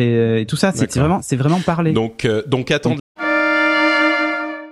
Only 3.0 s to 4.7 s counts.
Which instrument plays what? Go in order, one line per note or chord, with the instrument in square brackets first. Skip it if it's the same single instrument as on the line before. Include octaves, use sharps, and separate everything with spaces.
[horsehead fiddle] D#4 D5 [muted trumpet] F5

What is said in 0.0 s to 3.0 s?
euh, et, tout ça, c'est vraiment, c'est vraiment parlé. Donc, euh, donc attendre